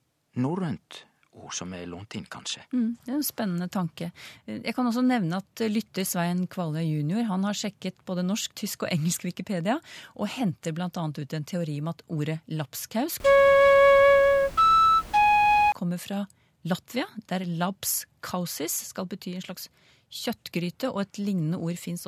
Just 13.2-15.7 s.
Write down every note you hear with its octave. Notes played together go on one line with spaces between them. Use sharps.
C#5
E6
G#5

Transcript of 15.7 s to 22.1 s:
kommer fra Latvia, der labs causis skal bety en slags kjøttgryte, og et lignende ord fins